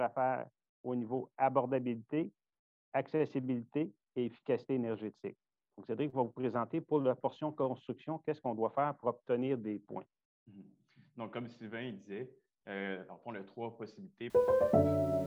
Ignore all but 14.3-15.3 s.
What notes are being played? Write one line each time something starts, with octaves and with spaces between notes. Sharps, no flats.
B4
C5
D5
F#2 D3 E5